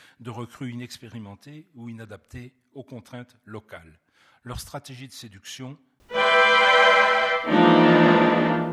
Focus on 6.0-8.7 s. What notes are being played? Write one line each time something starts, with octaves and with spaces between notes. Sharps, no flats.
B4 D5 E5 G5 C6
E3 F3 G#3 A#3 D4 D#4